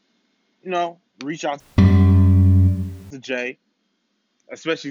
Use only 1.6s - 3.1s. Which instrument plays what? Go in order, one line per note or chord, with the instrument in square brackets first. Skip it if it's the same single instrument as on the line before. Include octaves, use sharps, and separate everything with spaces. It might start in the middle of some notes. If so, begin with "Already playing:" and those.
[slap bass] F#2 G3